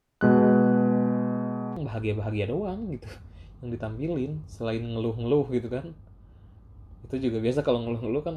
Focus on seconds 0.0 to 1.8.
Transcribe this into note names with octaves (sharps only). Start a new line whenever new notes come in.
B2 G#3 F#6